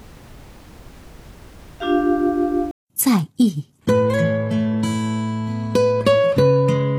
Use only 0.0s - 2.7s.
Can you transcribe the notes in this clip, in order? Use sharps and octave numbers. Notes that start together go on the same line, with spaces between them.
D4 F4 G4 F5